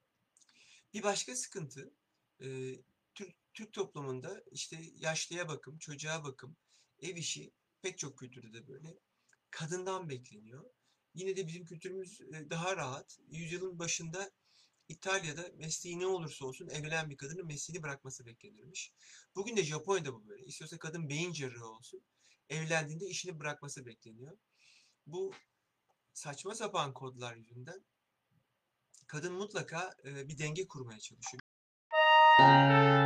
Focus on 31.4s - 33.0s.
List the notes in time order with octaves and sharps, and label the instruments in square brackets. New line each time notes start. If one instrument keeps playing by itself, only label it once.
[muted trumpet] D#5 [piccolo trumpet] A#5
[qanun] C#3 [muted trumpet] G5
[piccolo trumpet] A4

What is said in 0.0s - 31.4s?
Bir başka sıkıntı Türk, Türk toplumunda işte yaşlıya bakım, çocuğa bakım, ev işi pek çok kültürde de böyle kadından bekleniyor. Yine de bizim kültürümüz e, daha rahat. Yüzyılın başında İtalya'da mesleği ne olursa olsun evlenen bir kadının mesleğini bırakması beklenirmiş. Bugün de Japonya'da bu böyle. İstiyorsa kadın beyin cerrahı olsun. Evlendiğinde işini bırakması bekleniyor. Bu saçma sapan kodlar yüzünden kadın mutlaka e, bir denge kurmaya çalışıyor.